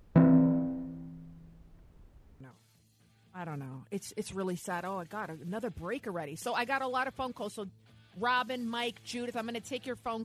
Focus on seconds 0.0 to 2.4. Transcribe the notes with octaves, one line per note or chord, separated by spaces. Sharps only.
E3 C4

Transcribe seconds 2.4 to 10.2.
know. I don't know. It's it's really sad. Oh, I got another break already. So I got a lot of phone calls. So Robin, Mike, Judith, I'm going to take your phone